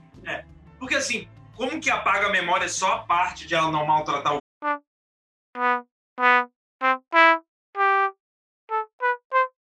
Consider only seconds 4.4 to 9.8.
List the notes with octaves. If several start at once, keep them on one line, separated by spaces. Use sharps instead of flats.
D4
B3
B3
C4
E4
G4
A4
B4
C5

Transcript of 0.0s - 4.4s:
o filho. Porque assim, como que apaga a memória só a parte de ela não maltratar o